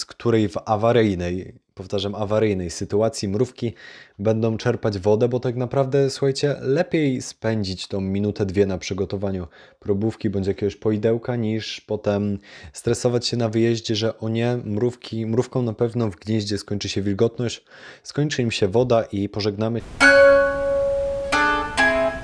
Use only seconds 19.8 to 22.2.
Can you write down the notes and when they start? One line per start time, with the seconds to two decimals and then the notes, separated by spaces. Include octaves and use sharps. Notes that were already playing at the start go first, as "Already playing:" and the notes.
20.01 C#4 C#5 F6 F#6
21.32 D4 G#4 A4
21.77 C4 E4 G#4